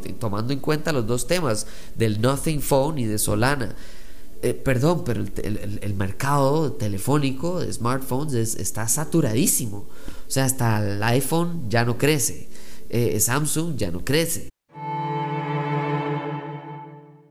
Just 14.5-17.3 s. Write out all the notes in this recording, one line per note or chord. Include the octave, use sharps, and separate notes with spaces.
D3 E3 A4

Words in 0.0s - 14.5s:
tomando en cuenta los dos temas del Nothing Phone y de Solana, eh, perdón, pero el, mercado telefónico de smartphones está saturadísimo. O sea, hasta el iPhone ya no crece. Eh, Samsung ya no crece.